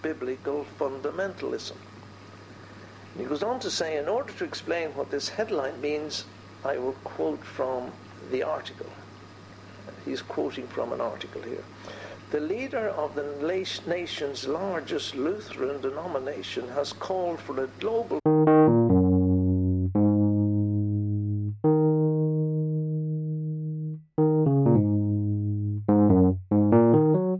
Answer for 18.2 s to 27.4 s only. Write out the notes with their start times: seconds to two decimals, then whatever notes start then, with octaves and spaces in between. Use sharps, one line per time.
18.26 D#3
18.47 D#3
18.68 A#2
18.89 F#2
19.95 G#2
21.64 D#3
24.18 D#3
24.46 C#3
24.66 A#2
24.75 G#2
25.88 G#2
26.10 F#2
26.51 G#2
26.72 A#2
26.93 D#3
27.14 F#3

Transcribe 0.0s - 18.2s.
biblical fundamentalism. And he goes on to say, in order to explain what this headline means, I will quote from the article. He's quoting from an article here. The leader of the nation's largest Lutheran denomination has called for a global